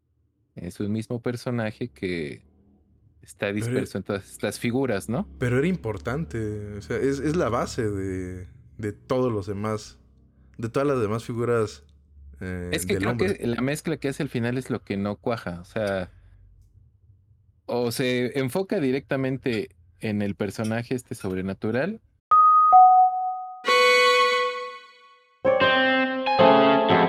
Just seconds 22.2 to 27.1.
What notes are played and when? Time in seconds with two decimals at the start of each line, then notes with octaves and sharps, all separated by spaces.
22.31 D#6
22.73 F#5
23.65 B4 C#6
25.45 C4 C#5 D5
25.61 C4 C5 D#5
26.27 G#5
26.39 A3 C4 C#4 G#4
26.90 F2 G#3 F#4 A4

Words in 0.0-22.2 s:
Es un mismo personaje que está disperso en todas estas figuras, ¿no? Pero era importante, o sea, es, la base de, de, todos los demás, de todas las demás figuras. Eh, es que creo que la mezcla que hace al final es lo que no cuaja, o sea, o se enfoca directamente en el personaje este sobrenatural,